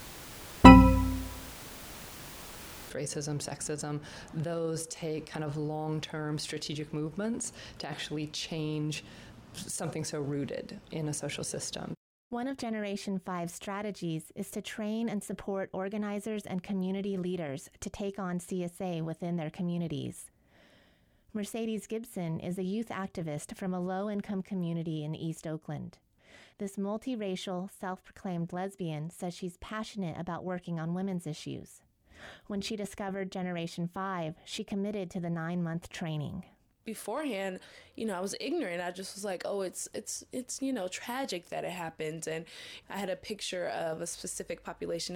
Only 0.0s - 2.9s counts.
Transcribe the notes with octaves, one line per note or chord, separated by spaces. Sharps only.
A#1 F#2 C4 B5 E6 D#7